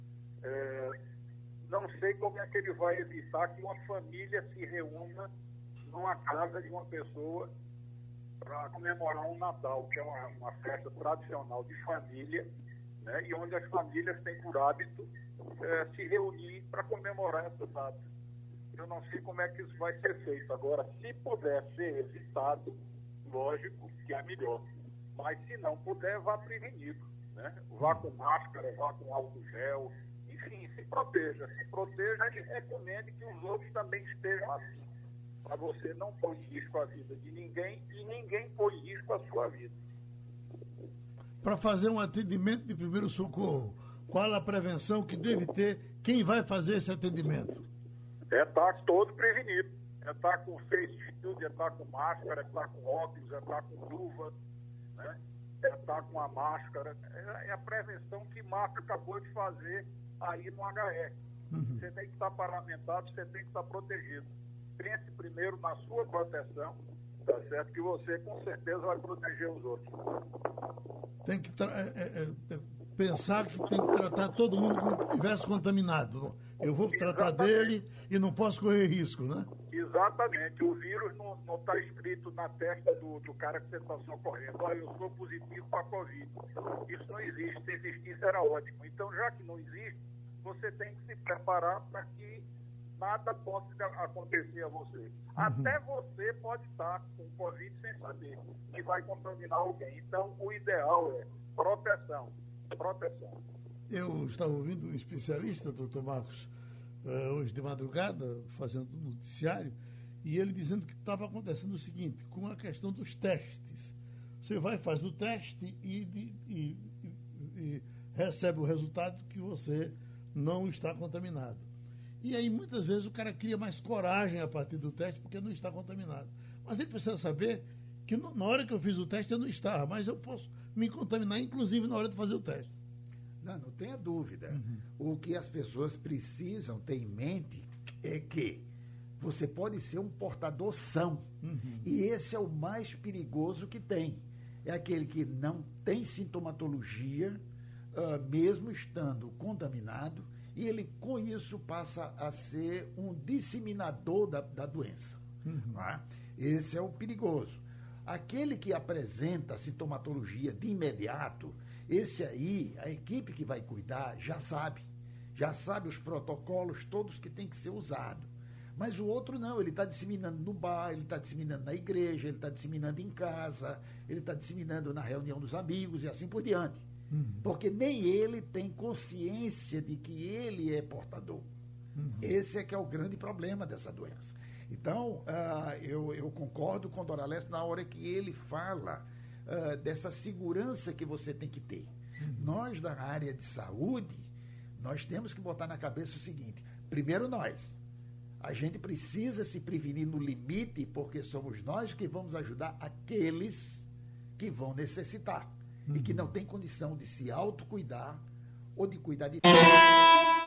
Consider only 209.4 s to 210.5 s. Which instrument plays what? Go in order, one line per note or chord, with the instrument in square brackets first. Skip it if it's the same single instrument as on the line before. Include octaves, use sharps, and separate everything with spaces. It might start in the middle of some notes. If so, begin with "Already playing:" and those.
[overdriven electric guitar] F3
E3
E4